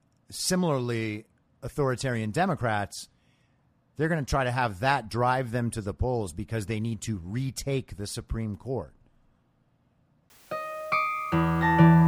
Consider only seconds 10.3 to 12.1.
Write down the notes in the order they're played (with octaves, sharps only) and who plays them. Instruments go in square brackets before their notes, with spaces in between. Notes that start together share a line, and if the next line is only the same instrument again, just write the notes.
[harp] D#5
D6 D#6 C7 C#7
E2
A5 A#6
E3 D5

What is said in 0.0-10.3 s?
similarly authoritarian Democrats they're going to try to have that drive them to the polls because they need to retake the Supreme Court.